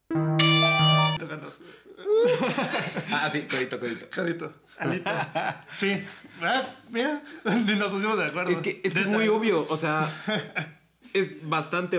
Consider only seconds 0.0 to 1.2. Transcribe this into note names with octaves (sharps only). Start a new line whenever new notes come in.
D#3 E4
D5
E5 G5
D#3
A#5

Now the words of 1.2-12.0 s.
tocarnos. Ah, sí, codito, codito. Jadito. Alita. Sí. Ah, mira, ni nos pusimos de acuerdo. Es que, es, que es Neta. muy obvio, o sea, es bastante